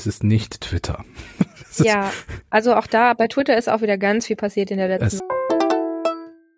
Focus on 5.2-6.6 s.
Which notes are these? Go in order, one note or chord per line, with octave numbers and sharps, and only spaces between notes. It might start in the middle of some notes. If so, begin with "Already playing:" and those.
Already playing: F#4
C5
E4 A4
G4
F#4 A4
E5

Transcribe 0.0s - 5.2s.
es ist nicht Twitter. ja, also auch da, bei Twitter ist auch wieder ganz viel passiert in der letzten es,